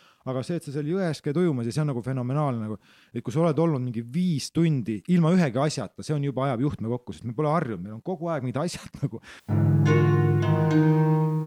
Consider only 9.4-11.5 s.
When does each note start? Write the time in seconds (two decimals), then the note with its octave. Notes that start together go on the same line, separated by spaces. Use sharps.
9.49 G#2 D3 E3
9.86 F4 F#4 A#4
10.42 D#3 E3 G#3
10.71 D#4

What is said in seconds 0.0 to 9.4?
aga see, et sa seal jões käid ujumas ja see on nagu fenomenaalne nagu. et kui sa oled olnud mingi viis tundi ilma ühegi asjata, see on juba ajab juhtme kokku, sest me pole harjunud, meil on kogu aeg mingid asjad nagu.